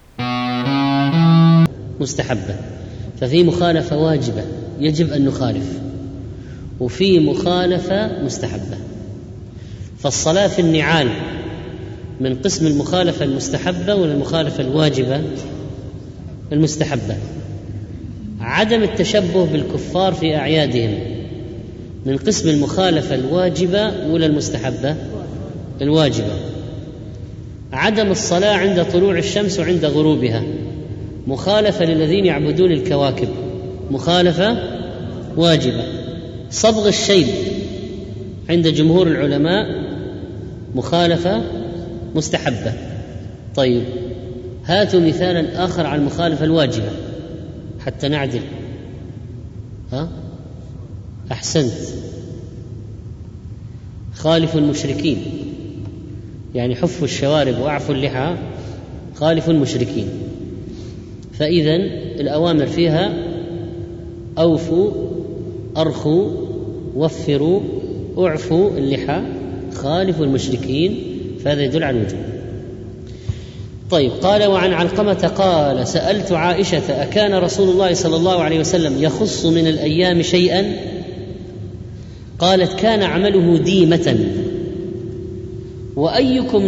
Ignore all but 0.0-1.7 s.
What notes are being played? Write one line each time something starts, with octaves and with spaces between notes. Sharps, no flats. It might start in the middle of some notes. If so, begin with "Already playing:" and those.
B2
C#3
E3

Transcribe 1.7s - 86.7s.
مستحبة. ففي مخالفة واجبة يجب أن نخالف. وفي مخالفة مستحبة. فالصلاة في النعال من قسم المخالفة المستحبة ولا المخالفة الواجبة؟ المستحبة. عدم التشبه بالكفار في أعيادهم من قسم المخالفة الواجبة ولا المستحبة؟ الواجبة. عدم الصلاة عند طلوع الشمس وعند غروبها. مخالفة للذين يعبدون الكواكب. مخالفة واجبة. صبغ الشيب عند جمهور العلماء مخالفة مستحبة. طيب هاتوا مثالا آخر على المخالفة الواجبة. حتى نعدل. ها؟ أحسنت. خالف المشركين. يعني حفوا الشوارب وأعفوا اللحى خالفوا المشركين. فإذا الأوامر فيها أوفوا أرخوا وفروا أعفوا اللحى خالفوا المشركين. فهذا يدل على الوجوب. طيب قال وعن علقمة قال سألت عائشة أكان رسول الله صلى الله عليه وسلم يخص من الأيام شيئا؟ قالت كان عمله ديمة. وأيكم